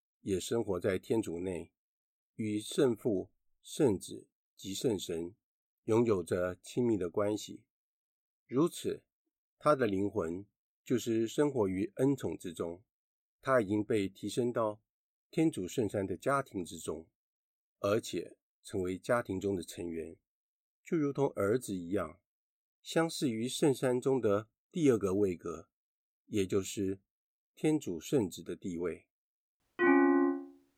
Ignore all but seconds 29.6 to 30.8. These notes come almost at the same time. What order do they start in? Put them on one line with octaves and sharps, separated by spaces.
F4 C4 C#4